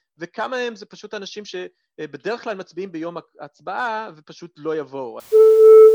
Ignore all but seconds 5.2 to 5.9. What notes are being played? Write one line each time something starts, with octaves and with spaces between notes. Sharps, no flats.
A4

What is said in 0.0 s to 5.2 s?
וכמה הם זה פשוט אנשים שבדרך כלל מצביעים ביום ההצבעה ופשוט לא יבואו.